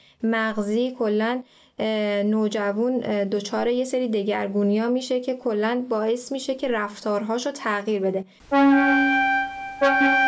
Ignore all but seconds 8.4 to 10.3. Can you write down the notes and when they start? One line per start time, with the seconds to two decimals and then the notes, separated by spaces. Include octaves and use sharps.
8.51 C#4
8.70 G5
9.81 C#4 G5
10.00 C#4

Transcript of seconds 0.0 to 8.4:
مغزی کلا نوجوان دچار یه سری دگرگونی ها میشه که کلا باعث میشه که رفتارهاشو تغییر بده.